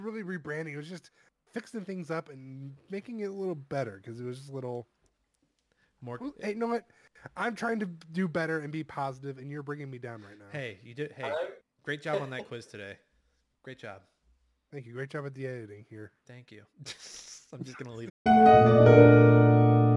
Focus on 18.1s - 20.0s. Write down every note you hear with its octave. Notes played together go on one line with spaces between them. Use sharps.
A3 F#5
D#5
A#2
D5
D4
A#4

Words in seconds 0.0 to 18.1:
really rebranding. It was just fixing things up and making it a little better because it was just a little. More. Well, hey, you know what? I'm trying to do better and be positive, and you're bringing me down right now. Hey, you did. Hey, I'm- great job on that quiz today. Great job. Thank you. Great job at the editing here. Thank you. I'm just gonna leave